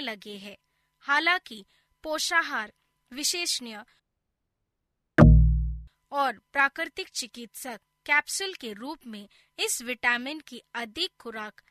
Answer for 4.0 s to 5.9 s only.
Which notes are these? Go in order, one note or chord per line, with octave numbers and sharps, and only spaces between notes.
A#1 A#2 D#3